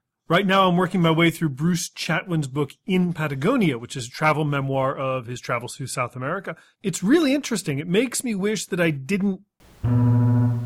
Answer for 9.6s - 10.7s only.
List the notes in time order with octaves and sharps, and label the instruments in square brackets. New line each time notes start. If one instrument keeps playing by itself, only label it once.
[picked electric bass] A#2 B3